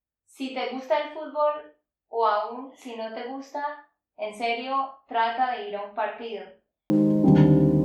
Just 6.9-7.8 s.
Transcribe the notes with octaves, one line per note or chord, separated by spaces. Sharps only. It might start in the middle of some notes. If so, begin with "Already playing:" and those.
Already playing: D#3 G#3 D#4 G4 C5
D#2 D3 G3 C4 D#4